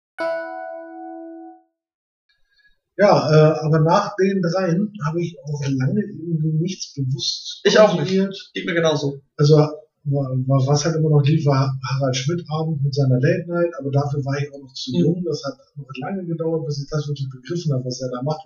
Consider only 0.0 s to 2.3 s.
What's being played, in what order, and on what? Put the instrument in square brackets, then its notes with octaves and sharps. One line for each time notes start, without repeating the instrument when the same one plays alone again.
[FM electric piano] E4 F#5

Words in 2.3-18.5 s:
Ja, äh, aber nach den dreien habe ich auch lange irgendwie nichts bewusst Ich auch nicht. Geht mir genauso. Also wa- wa- was halt immer noch lief, war Harald Schmidt Abend mit seiner Late Night, aber dafür war ich auch noch zu Mhm. jung. Das hat noch lange gedauert, bis ich das wirklich begriffen habe, was er da macht